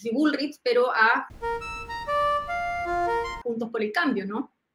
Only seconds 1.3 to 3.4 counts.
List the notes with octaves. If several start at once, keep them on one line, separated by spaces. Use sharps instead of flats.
A#4
E6
A#5
D5
F5
F4
A#4
C6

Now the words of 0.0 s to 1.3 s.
si Bullrich, pero a